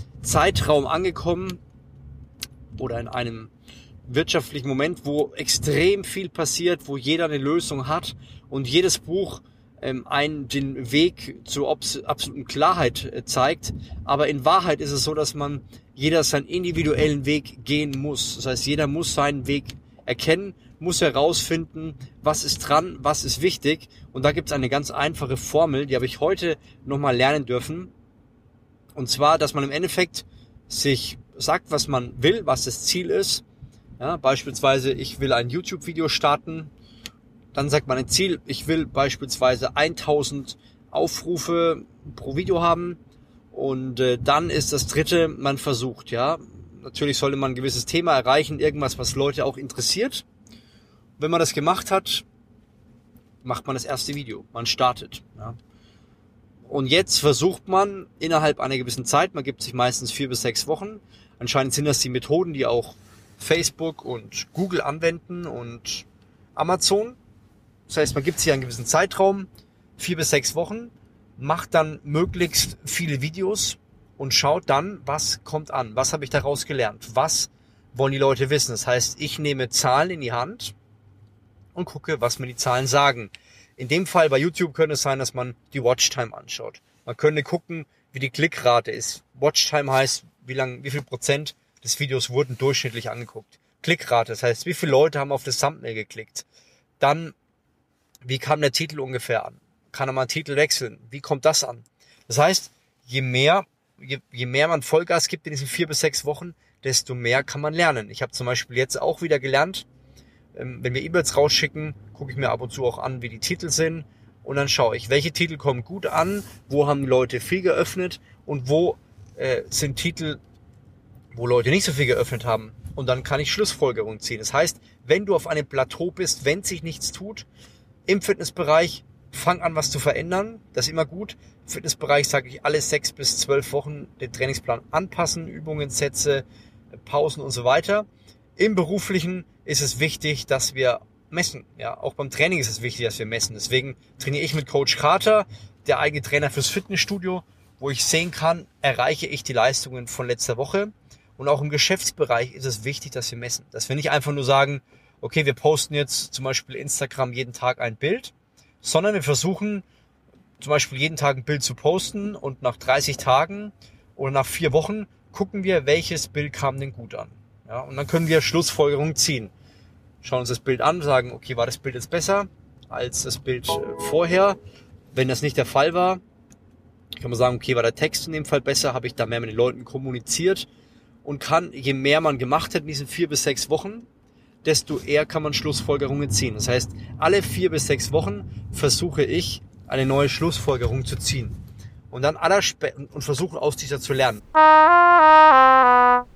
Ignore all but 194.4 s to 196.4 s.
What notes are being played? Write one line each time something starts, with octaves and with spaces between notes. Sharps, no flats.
D#4
F4
D#4
C4
B3